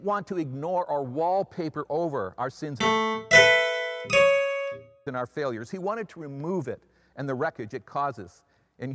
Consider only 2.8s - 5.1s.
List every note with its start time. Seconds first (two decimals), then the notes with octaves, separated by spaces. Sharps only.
2.81 A3
3.31 A4 B4 E5
4.10 C#5 D#6